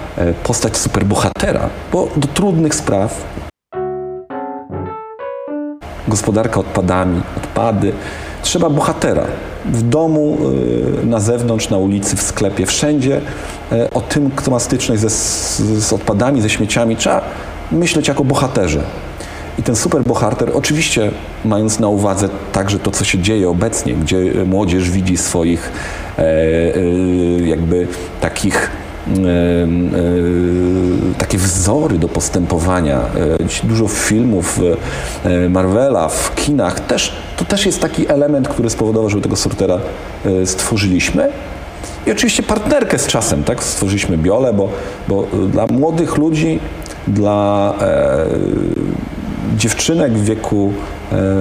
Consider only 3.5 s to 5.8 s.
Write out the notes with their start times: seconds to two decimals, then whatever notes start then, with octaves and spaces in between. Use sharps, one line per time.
3.73 C#2 F#4 E5
4.30 C4 C#4 G#4 F#5 A5
4.70 F#2 D3 F3 G#4 A4
4.86 A4
5.19 B4 C#5
5.48 D4